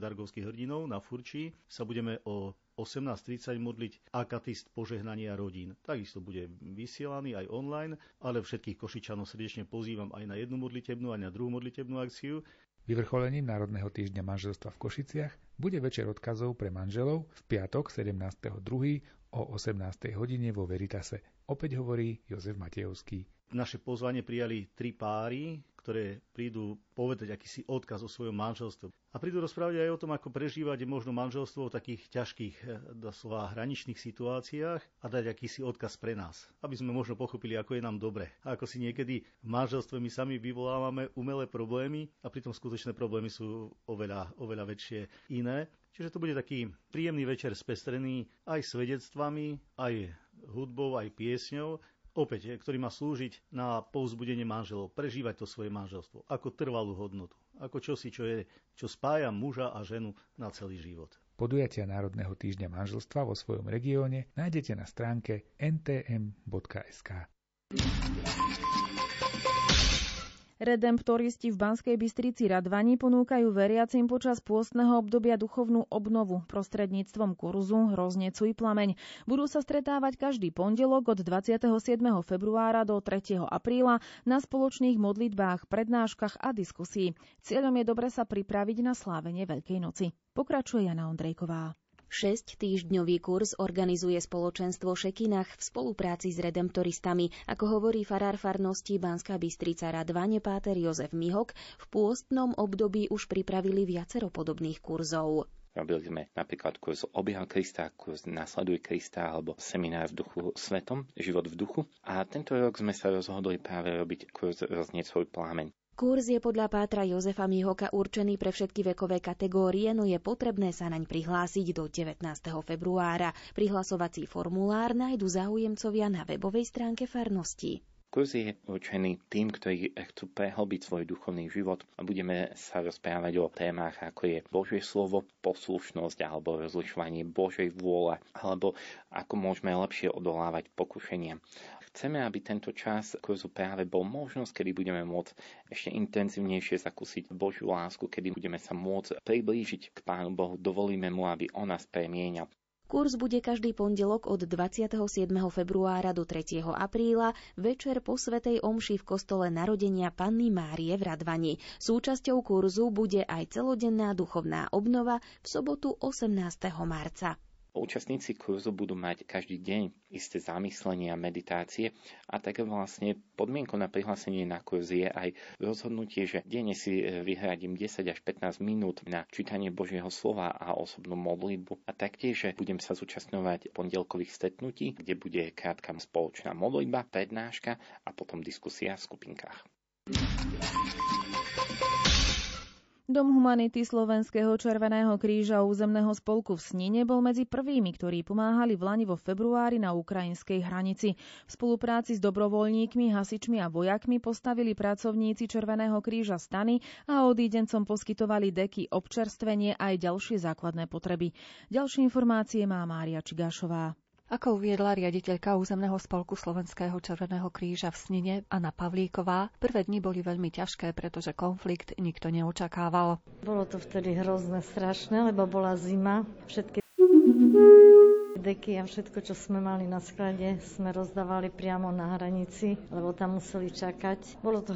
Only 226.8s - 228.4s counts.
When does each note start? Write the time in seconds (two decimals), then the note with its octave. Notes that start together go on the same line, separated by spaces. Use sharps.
226.99 F#4
227.12 D#4
227.26 B3
227.39 B3
227.53 G#4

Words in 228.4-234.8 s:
deky a všetko, čo sme mali na sklade, sme rozdávali priamo na hranici, lebo tam museli čakať. Bolo to